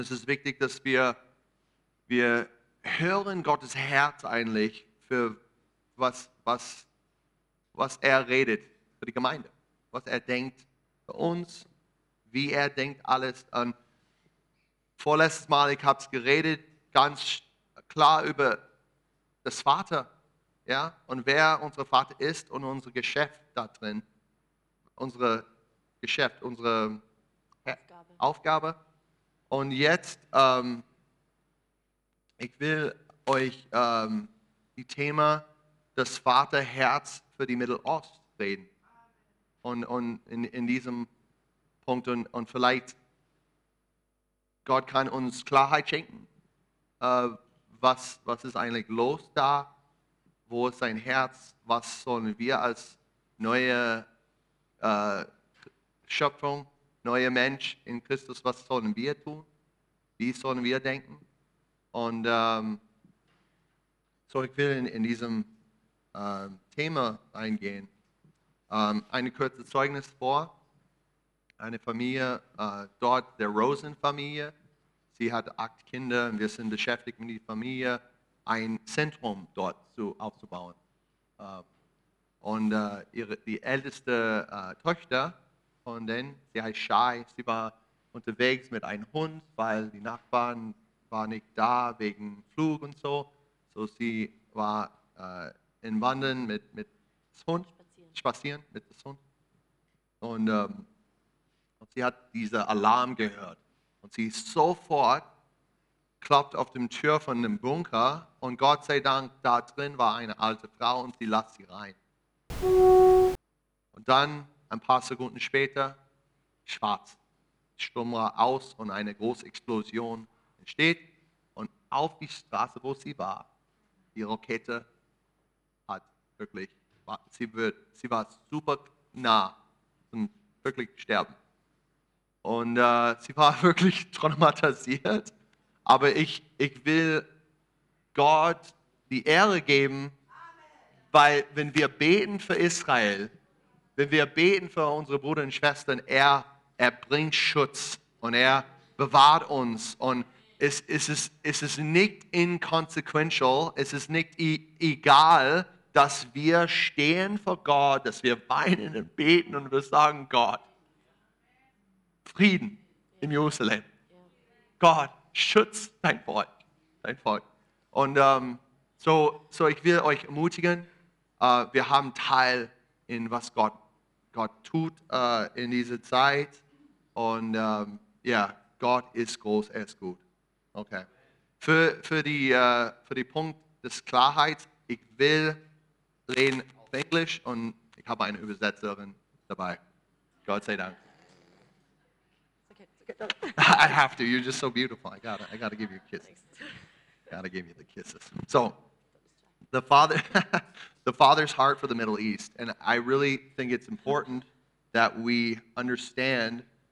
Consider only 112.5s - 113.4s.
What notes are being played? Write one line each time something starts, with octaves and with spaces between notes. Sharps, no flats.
F#4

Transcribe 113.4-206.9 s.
Und dann, ein paar Sekunden später, schwarz. Sturm war aus und eine große Explosion entsteht. Und auf die Straße, wo sie war, die Rakete hat wirklich, sie, wird, sie war super nah zum wirklich sterben. Und äh, sie war wirklich traumatisiert. Aber ich, ich will Gott die Ehre geben, weil wenn wir beten für Israel, wenn wir beten für unsere Brüder und Schwestern, er er bringt Schutz und er bewahrt uns. Und es, es, ist, es ist nicht inconsequential, es ist nicht egal, dass wir stehen vor Gott, dass wir weinen und beten und wir sagen, Gott, Frieden in Jerusalem. Gott, schütz dein Volk. Dein Volk. Und ähm, so, so ich will euch ermutigen, äh, wir haben Teil in was Gott, Gott tut äh, in dieser Zeit. Und ähm, ja, Gott ist groß, er ist gut. Okay. Für, für, die, äh, für die Punkt des Klarheit, ich will reden auf Englisch und ich habe eine Übersetzerin dabei. Gott sei Dank. I have to. You're just so beautiful. I gotta, I gotta give you a kiss. Gotta give you the kisses. So, the father the father's heart for the Middle East. And I really think it's important that we understand